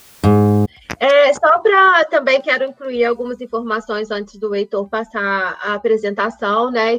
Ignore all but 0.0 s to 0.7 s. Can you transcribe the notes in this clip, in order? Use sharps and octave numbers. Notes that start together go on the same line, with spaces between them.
G#2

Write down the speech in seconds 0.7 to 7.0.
É, só para também quero incluir algumas informações antes do Heitor passar a apresentação, né?